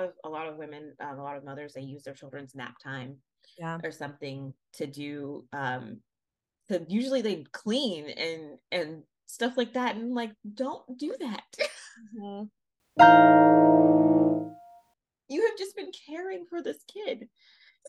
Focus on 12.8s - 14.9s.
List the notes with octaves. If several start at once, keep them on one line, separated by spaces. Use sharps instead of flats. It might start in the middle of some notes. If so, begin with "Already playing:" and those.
A2 E3 D#4 F5 A#5 G6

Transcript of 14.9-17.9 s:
you have just been caring for this kid